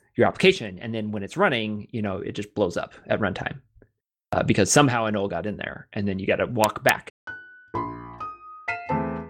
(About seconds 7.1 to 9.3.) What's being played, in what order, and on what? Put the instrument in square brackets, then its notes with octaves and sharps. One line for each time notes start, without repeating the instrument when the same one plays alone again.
[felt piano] F#6
A#1 B5 C6
D#6
F5 F6 B6 C7 D#7 E7
E2 A3 C4 A5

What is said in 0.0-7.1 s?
your application and then when it's running you know it just blows up at runtime uh, because somehow a null got in there and then you got to walk back